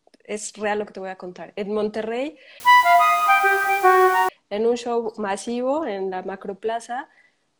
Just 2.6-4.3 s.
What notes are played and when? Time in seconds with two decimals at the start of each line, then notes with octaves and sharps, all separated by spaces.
2.65 B5
2.84 F5
2.99 D#6
3.28 G5
3.44 G4
3.67 G5
3.83 F#4
4.13 A#5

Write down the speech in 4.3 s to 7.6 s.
en un show masivo en la Macroplaza,